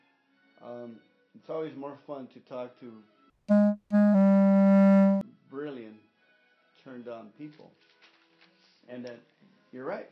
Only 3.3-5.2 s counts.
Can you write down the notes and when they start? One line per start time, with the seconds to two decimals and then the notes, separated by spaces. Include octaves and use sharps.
3.50 G#3
3.93 G#3
4.14 G3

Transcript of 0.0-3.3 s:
Um, it's always more fun to talk to